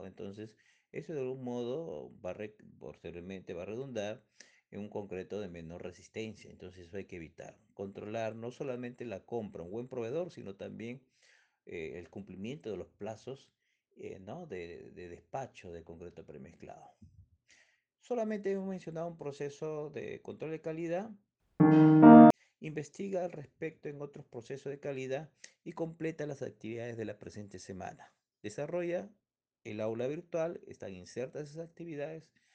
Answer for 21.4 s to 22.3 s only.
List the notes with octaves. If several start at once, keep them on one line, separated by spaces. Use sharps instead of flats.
D#3
A#3 D#4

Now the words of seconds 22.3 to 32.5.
Investiga al respecto en otros procesos de calidad y completa las actividades de la presente semana. Desarrolla el aula virtual, están insertas esas actividades